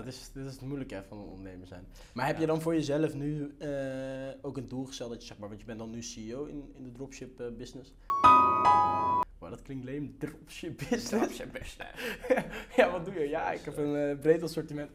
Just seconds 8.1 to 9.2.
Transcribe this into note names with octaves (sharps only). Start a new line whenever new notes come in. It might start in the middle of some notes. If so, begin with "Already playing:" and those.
Already playing: C#6
B5 D#6
G#5 B5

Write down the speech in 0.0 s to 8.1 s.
dat is, dat is het moeilijke hè, van een ondernemer zijn. Maar heb Ja. je dan voor jezelf nu eh, ook een doel gesteld dat je zeg maar, want je bent dan nu CEO in, in de dropship business.